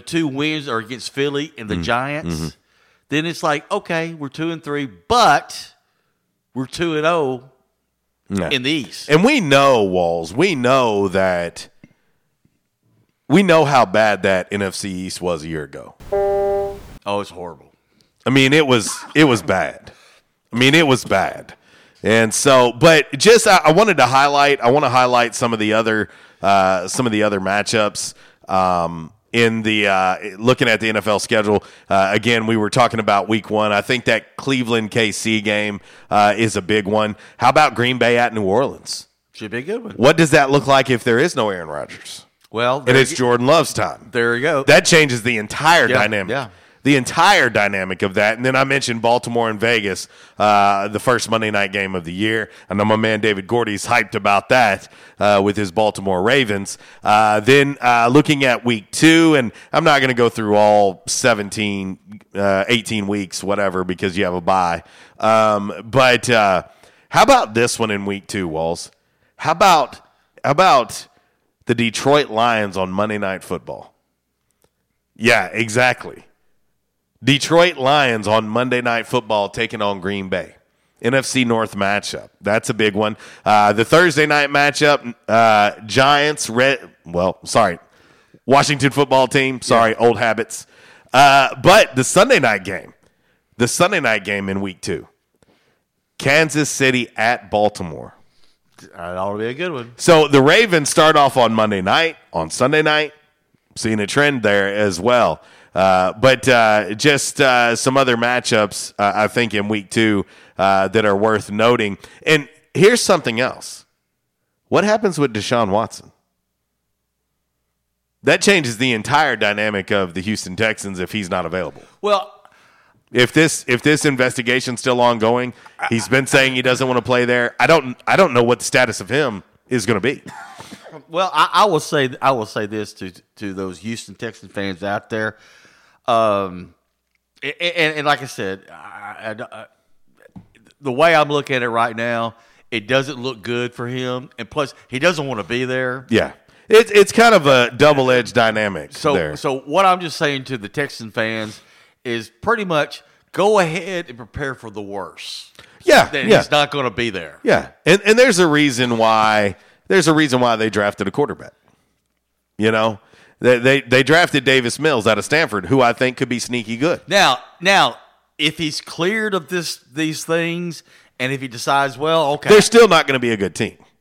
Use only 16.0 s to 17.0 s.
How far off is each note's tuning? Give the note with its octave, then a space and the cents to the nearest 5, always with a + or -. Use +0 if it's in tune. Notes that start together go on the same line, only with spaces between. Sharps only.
G3 +25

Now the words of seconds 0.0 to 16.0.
two wins are against Philly and the Mm. Giants, Mhm. then it's like, okay, we're two and three, but we're two and zero Yeah. in the East. And we know, Walls, we know that we know how bad that NFC East was a year ago.